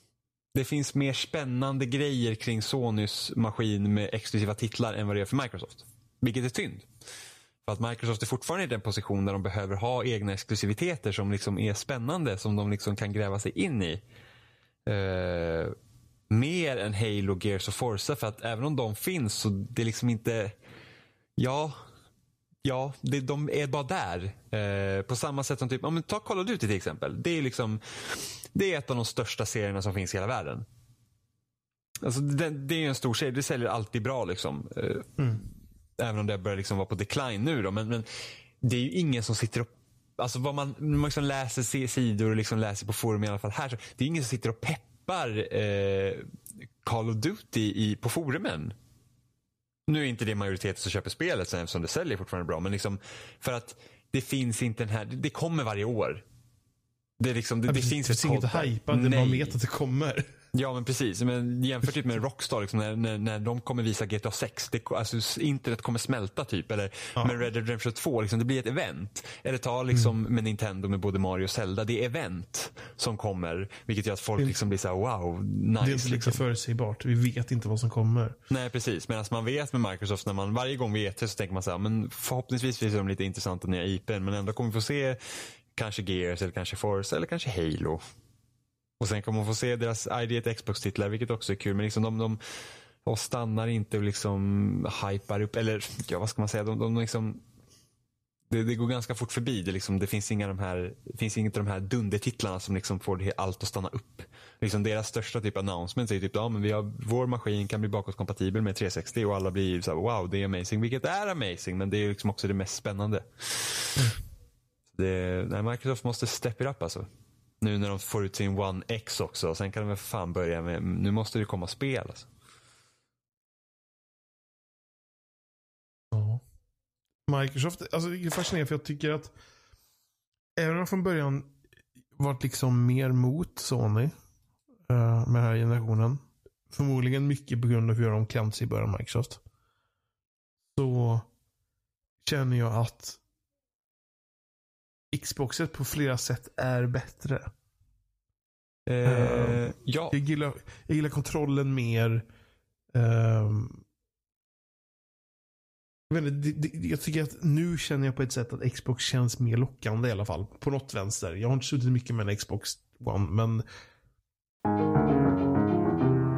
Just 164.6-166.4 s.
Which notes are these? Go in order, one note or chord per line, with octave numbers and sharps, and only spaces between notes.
G#2 G#5
D#3
D2
C#3
F#2
C#3
G#2
F3
E2
C3